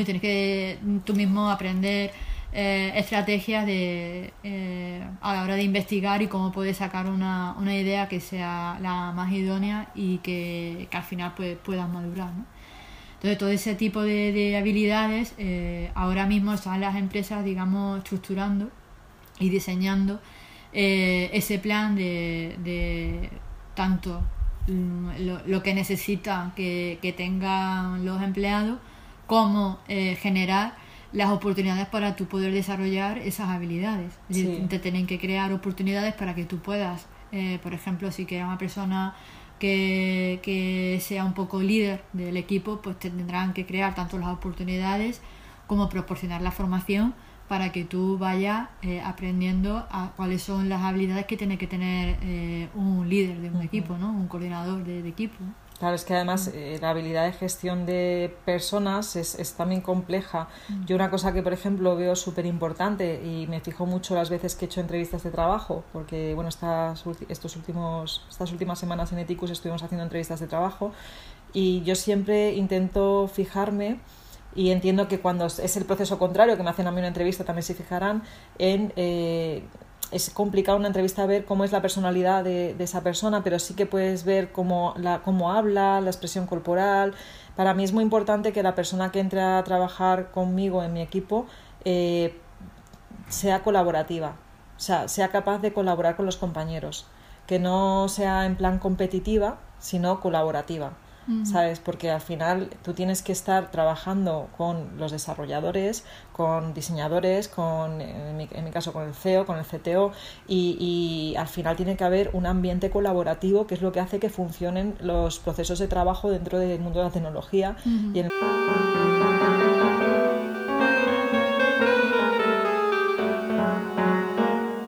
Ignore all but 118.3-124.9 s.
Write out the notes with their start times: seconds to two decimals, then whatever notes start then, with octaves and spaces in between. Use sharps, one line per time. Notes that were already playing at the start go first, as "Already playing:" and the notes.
Already playing: G4
118.41 G#3 A#3
118.68 F#3 G#3
118.94 F3 G3
119.21 F#3 G#3
119.41 F#3 G#3
119.61 G3 A3
119.80 G#3 A#3
120.01 A3 B3 G4
120.27 F#4
120.54 G4
120.68 C#4
120.79 A#3 C4 C5
120.97 B3
121.07 A#3 C4 C#5
121.32 A#3 C4 C#5
121.59 B3 C#4 C5
121.79 A#3 C4 A#4
121.86 B4
121.99 A3 B3
122.13 A#4
122.19 G#3 A#3
122.32 A#4
122.39 G3 A3 A4
122.65 G#4
122.92 G4
123.08 G4
123.18 G3 A3 F#4
123.50 A3
123.58 F#3 G#3
123.97 F#3 G#3
124.38 G#3 A#3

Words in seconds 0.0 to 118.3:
y tienes que tú mismo aprender eh, estrategias de, eh, a la hora de investigar y cómo puedes sacar una, una idea que sea la más idónea y que, que al final pues, puedas madurar. ¿no? Entonces, todo ese tipo de, de habilidades eh, ahora mismo están las empresas, digamos, estructurando y diseñando eh, ese plan de, de tanto mm, lo, lo que necesitan que, que tengan los empleados como eh, generar las oportunidades para tú poder desarrollar esas habilidades. Sí. Te tienen que crear oportunidades para que tú puedas, eh, por ejemplo, si quieres una persona que, que sea un poco líder del equipo, pues te tendrán que crear tanto las oportunidades como proporcionar la formación para que tú vayas eh, aprendiendo a cuáles son las habilidades que tiene que tener eh, un líder de un equipo, ¿no? un coordinador de, de equipo. Claro, es que además eh, la habilidad de gestión de personas es, es también compleja. Yo una cosa que, por ejemplo, veo súper importante y me fijo mucho las veces que he hecho entrevistas de trabajo, porque, bueno, estas, estos últimos, estas últimas semanas en Eticus estuvimos haciendo entrevistas de trabajo y yo siempre intento fijarme y entiendo que cuando es el proceso contrario, que me hacen a mí una entrevista, también se fijarán en... eh, es complicado una entrevista ver cómo es la personalidad de, esa persona, pero sí que puedes ver cómo, la, cómo habla, la expresión corporal. Para mí es muy importante que la persona que entre a trabajar conmigo en mi equipo eh, sea colaborativa, o sea, sea capaz de colaborar con los compañeros, que no sea en plan competitiva, sino colaborativa. ¿Sabes? Porque al final tú tienes que estar trabajando con los desarrolladores, con diseñadores, con, en mi, en mi caso con el CEO, con el CTO, y, y al final tiene que haber un ambiente colaborativo que es lo que hace que funcionen los procesos de trabajo dentro del mundo de la tecnología y en el